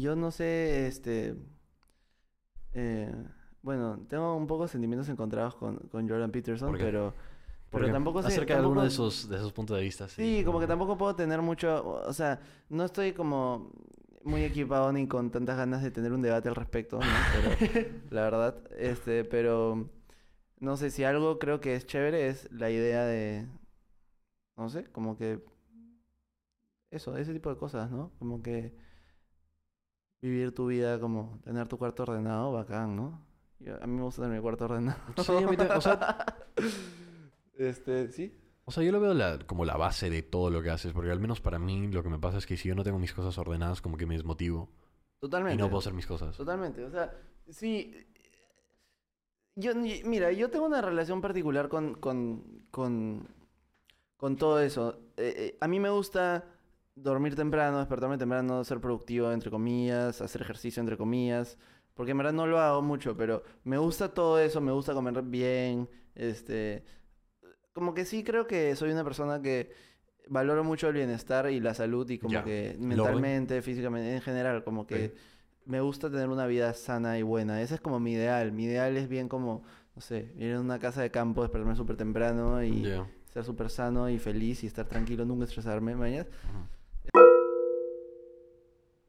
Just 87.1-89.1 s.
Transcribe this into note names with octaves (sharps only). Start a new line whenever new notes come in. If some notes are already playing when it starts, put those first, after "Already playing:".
F4 A#4 B4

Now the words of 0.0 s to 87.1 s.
Yo no sé, este... eh, bueno, tengo un poco de sentimientos encontrados con, con Jordan Peterson, ¿Por qué? pero... Porque Pero tampoco sé... Acerca de alguno de esos, de esos puntos de vista, sí. Sí, como que tampoco puedo tener mucho, o sea, no estoy como muy equipado ni con tantas ganas de tener un debate al respecto, ¿no? Pero, la verdad, este, pero no sé si algo creo que es chévere es la idea de, no sé, como que eso, ese tipo de cosas, ¿no? Como que vivir tu vida como tener tu cuarto ordenado, bacán, ¿no? Yo- a mí me gusta tener mi cuarto ordenado. Sí, a mí o sea, Este, sí. O sea, yo lo veo la- como la base de todo lo que haces, porque al menos para mí lo que me pasa es que si yo no tengo mis cosas ordenadas, como que me desmotivo Totalmente. y no puedo hacer mis cosas. Totalmente, o sea, sí. Yo, y- mira, yo tengo una relación particular con, con, con, con todo eso. Eh, eh, a mí me gusta dormir temprano, despertarme temprano, ser productivo, entre comillas, hacer ejercicio, entre comillas. Porque en verdad no lo hago mucho, pero me gusta todo eso, me gusta comer bien, este... Como que sí creo que soy una persona que valoro mucho el bienestar y la salud y como Ya. que mentalmente, físicamente, en general, como que... Sí. Me gusta tener una vida sana y buena. Ese es como mi ideal. Mi ideal es bien como, no sé, ir a una casa de campo, despertarme súper temprano y ser súper sano y feliz y estar tranquilo, nunca estresarme, mañana. Ujú.